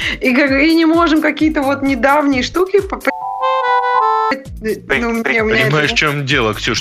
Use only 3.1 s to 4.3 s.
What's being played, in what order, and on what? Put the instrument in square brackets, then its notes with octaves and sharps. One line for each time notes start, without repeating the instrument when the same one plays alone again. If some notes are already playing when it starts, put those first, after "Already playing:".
Already playing: [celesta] C5 F#5 A5
G5 B5
[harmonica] C5 [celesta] A5 C6
[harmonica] B4
[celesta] G5 B5
[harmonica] B4
[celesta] A5 C6
[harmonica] A4